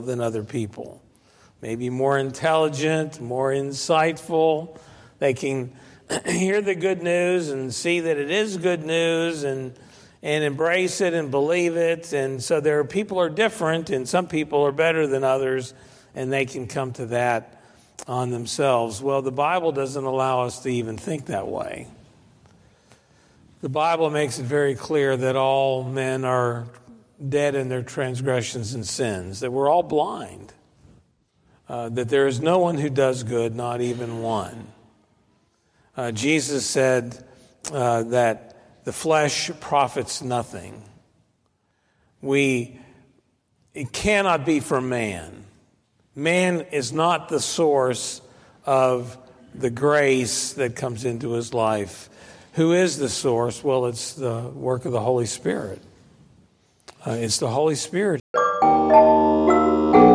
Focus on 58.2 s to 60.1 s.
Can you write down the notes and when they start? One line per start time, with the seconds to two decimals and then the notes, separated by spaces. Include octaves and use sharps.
58.34 B4 D5 D6
58.62 D#2 G5
58.90 D#5 A5
59.47 F#4 F5 E6
59.93 B1 G#4 F#5 G5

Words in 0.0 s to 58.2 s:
than other people. Maybe more intelligent, more insightful. They can hear the good news and see that it is good news and, and embrace it and believe it. And so there are people are different, and some people are better than others, and they can come to that on themselves. Well, the Bible doesn't allow us to even think that way. The Bible makes it very clear that all men are dead in their transgressions and sins, that we're all blind, uh, that there is no one who does good, not even one. Uh, Jesus said uh, that the flesh profits nothing. We, it cannot be for man. Man is not the source of the grace that comes into his life. Who is the source? Well, it's the work of the Holy Spirit. Uh, it's the Holy Spirit